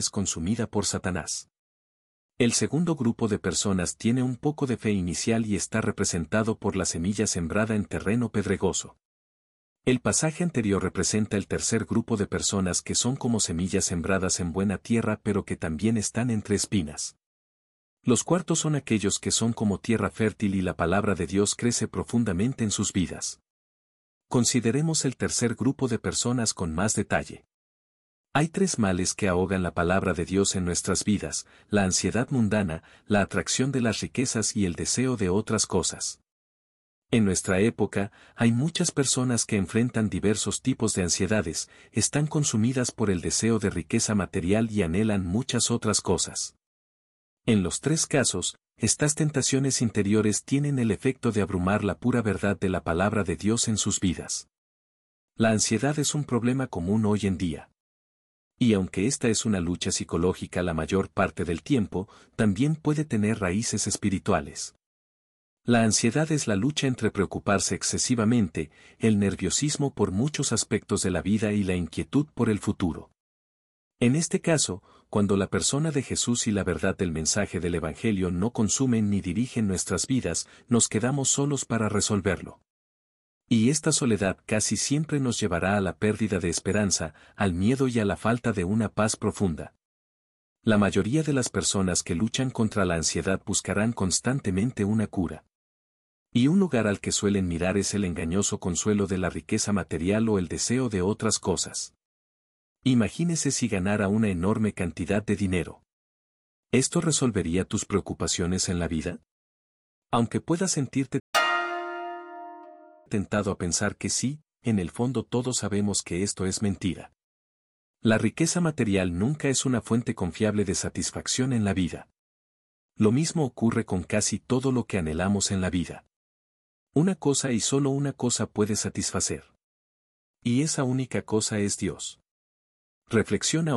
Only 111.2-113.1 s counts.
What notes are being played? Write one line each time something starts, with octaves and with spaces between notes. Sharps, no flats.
D#4 F4 F5 F6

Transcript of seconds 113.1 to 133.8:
tentado a pensar que sí, en el fondo todos sabemos que esto es mentira. La riqueza material nunca es una fuente confiable de satisfacción en la vida. Lo mismo ocurre con casi todo lo que anhelamos en la vida. Una cosa y solo una cosa puede satisfacer. Y esa única cosa es Dios. Reflexiona